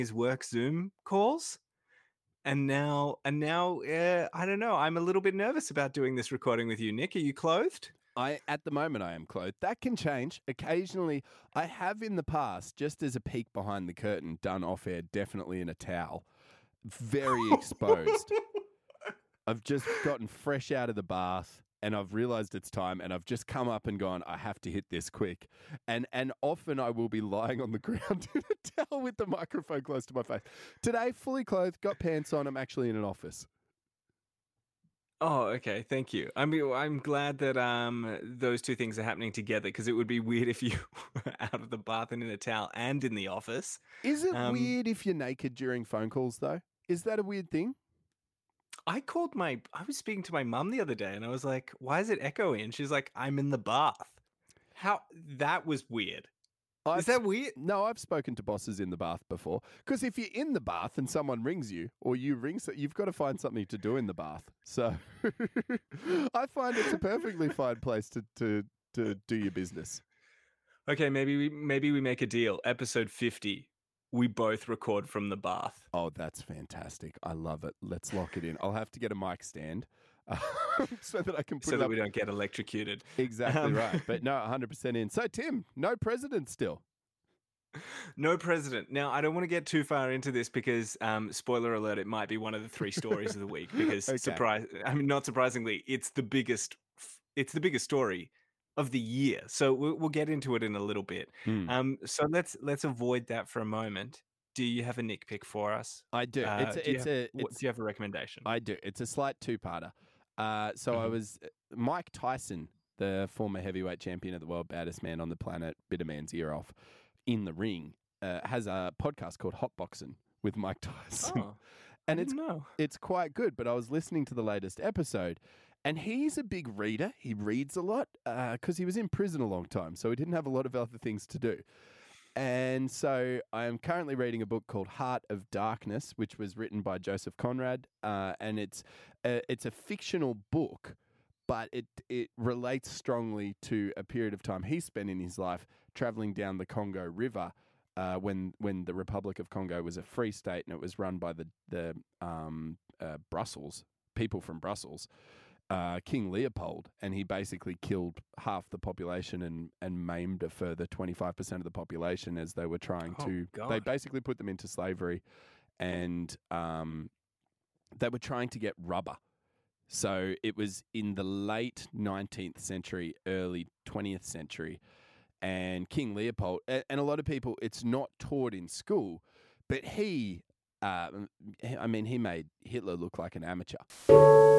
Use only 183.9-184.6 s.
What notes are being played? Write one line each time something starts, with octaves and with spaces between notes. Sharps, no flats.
D3 A4 C#5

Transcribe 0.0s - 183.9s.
his work Zoom calls. And now, and now, uh, I don't know. I'm a little bit nervous about doing this recording with you, Nick. Are you clothed? I at the moment I am clothed. That can change. Occasionally, I have in the past, just as a peek behind the curtain, done off air, definitely in a towel, very exposed. I've just gotten fresh out of the bath and I've realized it's time and I've just come up and gone, I have to hit this quick. And and often I will be lying on the ground in a towel with the microphone close to my face. Today, fully clothed, got pants on, I'm actually in an office. Oh, okay. Thank you. I mean, I'm glad that um those two things are happening together because it would be weird if you were out of the bath and in a towel and in the office. Is it Um, weird if you're naked during phone calls though? Is that a weird thing? I called my. I was speaking to my mum the other day, and I was like, "Why is it echoing?" She's like, "I'm in the bath." How that was weird. I've Is that weird? No, I've spoken to bosses in the bath before. Because if you're in the bath and someone rings you, or you ring, so you've got to find something to do in the bath. So I find it's a perfectly fine place to to to do your business. Okay, maybe we maybe we make a deal. Episode fifty, we both record from the bath. Oh, that's fantastic! I love it. Let's lock it in. I'll have to get a mic stand um, so that I can put so it that up. we don't get electrocuted. Exactly Um, right. But no, 100% in. So Tim, no president still. No president. Now, I don't want to get too far into this because, um, spoiler alert, it might be one of the three stories of the week. Because, Okay. surprise, I mean, not surprisingly, it's the biggest. It's the biggest story of the year. So we'll, we'll get into it in a little bit. Hmm. Um, so let's let's avoid that for a moment. Do you have a nick pick for us? I do. Uh, it's a, do you it's have- a what- it's, do you have a recommendation? I do. It's a slight two-parter. Uh, so I Mhm. was Mike Tyson, the former heavyweight champion of the world, baddest man on the planet, bit a man's ear off, in the ring, uh, has a podcast called Hot Boxing with Mike Tyson, oh, and it's know. it's quite good. But I was listening to the latest episode, and he's a big reader. He reads a lot because he was in prison a long time, so he didn't have a lot of other things to do. And so I am currently reading a book called Heart of Darkness, which was written by Joseph Conrad, uh, and it's a, it's a fictional book, but it it relates strongly to a period of time he spent in his life traveling down the Congo River. Uh, when when the Republic of Congo was a free state and it was run by the the um, uh, Brussels people from Brussels, uh, King Leopold, and he basically killed half the population and, and maimed a further 25% of the population as they were trying Oh, to. God. They basically put them into slavery and um, they were trying to get rubber. So it was in the late 19th century, early 20th century. And King Leopold, a- and a lot of people, it's not taught in school, but he uh, I mean, he made Hitler look like an amateur.